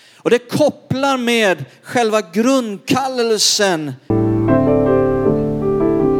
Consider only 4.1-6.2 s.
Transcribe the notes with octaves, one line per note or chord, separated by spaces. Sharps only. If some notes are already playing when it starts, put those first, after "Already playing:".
Already playing: A2 G3 D4 A4
D3 C4 C5 E5
A4 D5
G4 C5
D3 A3 D4
G4
E4 A4
D3 C4 G4